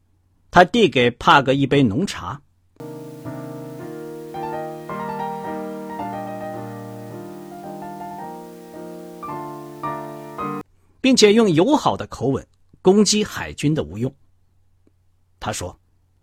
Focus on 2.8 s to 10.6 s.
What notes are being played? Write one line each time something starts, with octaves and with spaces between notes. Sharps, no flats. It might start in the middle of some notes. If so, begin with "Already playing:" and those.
Already playing: C3 D#3 A#3 D4
C3 D#3 A#3 D4
D#3 A#3 F4
D#3 A#3 F4 G5
A5
D#5 G5
D#3 G3 A#3 D#4 C6
A#5
A5
G5 A#5
D#3 G3 A#3 D#4 G5 A#5
A#5
A#2 G3 D4 F4 F5 A5
D#5 G5
D#5 G5
D#5 G5
A#2 G3 D4 F4
D#3 G3 D4 F4
F5
D#3 G3 D4 F4 D#5 G5
F5 A5
F5 A5
A5
F3 A#3 D#4 G5 A#5
F3 A#3 D#4
D6
D3 A3 D4 F4 A5 C6
D3 A3 D4 F4 A#5 D6
D3 G3 A#3 C6 D#6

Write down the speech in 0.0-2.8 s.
他递给帕格一杯浓茶，